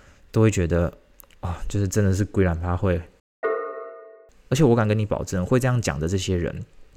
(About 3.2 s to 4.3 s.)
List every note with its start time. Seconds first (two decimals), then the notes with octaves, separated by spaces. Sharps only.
3.43 G4 A4 A#4 C5 E5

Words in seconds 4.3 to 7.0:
而且我敢跟你保证，会这样讲的这些人，